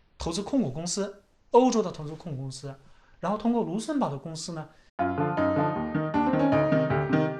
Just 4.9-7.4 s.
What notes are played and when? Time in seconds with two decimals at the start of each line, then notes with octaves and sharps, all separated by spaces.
4.99 F#2 F4
5.18 D3 F3
5.37 F#2 D#4
5.56 D3 F3
5.75 D#2
5.95 D#3
6.14 D#2 D4
6.26 C4
6.33 D#3
6.39 C#4
6.52 D2 D#4
6.71 C3 D#3
6.90 D2 G4
7.09 C3 D#3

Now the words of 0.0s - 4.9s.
投资控股公司，欧洲的投资控股公司，然后通过卢森堡的公司呢，